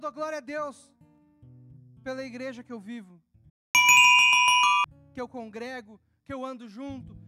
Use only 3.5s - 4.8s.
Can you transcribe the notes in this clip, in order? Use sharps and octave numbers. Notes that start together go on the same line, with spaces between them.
B5 D7
B5 D#7
F7
B5
B5
B5
B5
D6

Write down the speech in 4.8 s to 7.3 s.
que eu congrego, que eu ando junto,